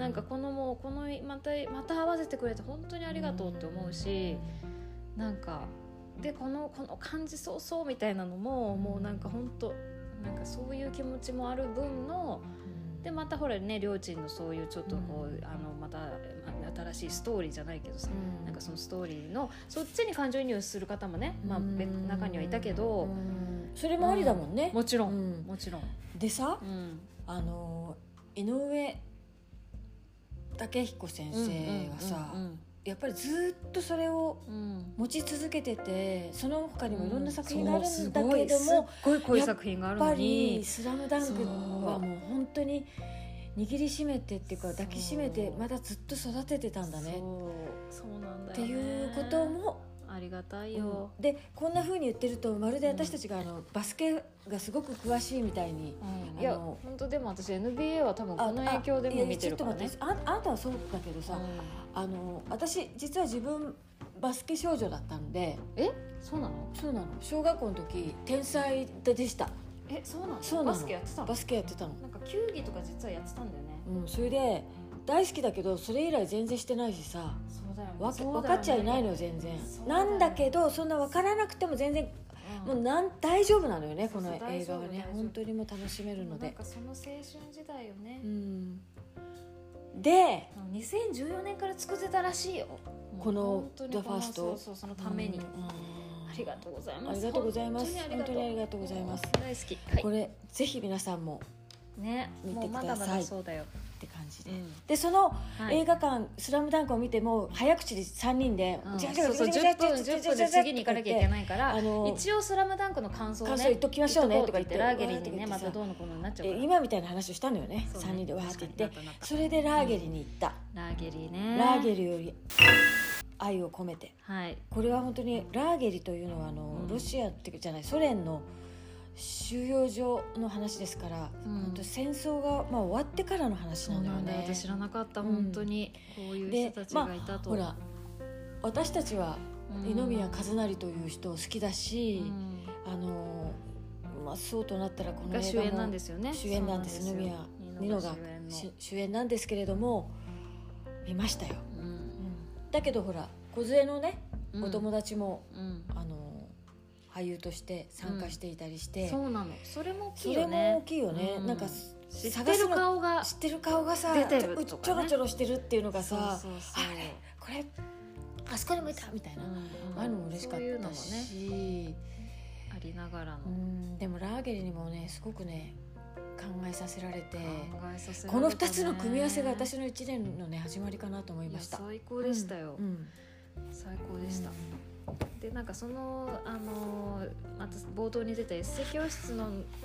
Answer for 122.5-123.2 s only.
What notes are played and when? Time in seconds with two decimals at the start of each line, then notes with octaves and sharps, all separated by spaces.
122.59 F7
122.62 E7
122.65 B6
122.68 G#6